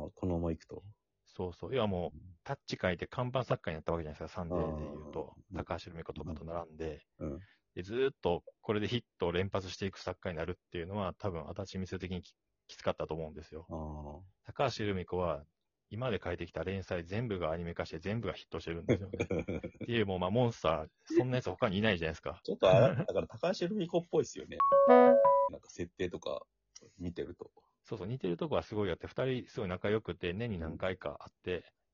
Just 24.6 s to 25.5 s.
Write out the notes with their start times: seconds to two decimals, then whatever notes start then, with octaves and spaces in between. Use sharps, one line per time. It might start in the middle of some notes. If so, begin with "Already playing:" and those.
Already playing: C#6
24.72 C#5
24.89 B3 E5
25.07 C#5
25.25 B5